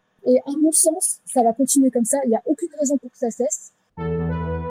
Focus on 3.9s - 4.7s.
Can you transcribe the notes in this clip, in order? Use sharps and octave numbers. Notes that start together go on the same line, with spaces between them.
E2 A4
E2
B4
E2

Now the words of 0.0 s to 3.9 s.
Et à mon sens, ça va continuer comme ça. Il n'y a aucune raison pour que ça cesse.